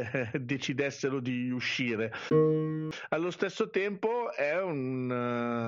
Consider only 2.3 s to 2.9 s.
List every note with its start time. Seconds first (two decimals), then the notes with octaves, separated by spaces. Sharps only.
2.31 D#3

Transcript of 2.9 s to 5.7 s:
Allo stesso tempo è, un,